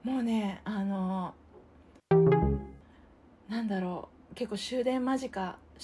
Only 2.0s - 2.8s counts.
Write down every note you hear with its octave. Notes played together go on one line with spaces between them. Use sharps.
E3 G4
C#3
G#4
C#2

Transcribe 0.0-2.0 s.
い。もうねあの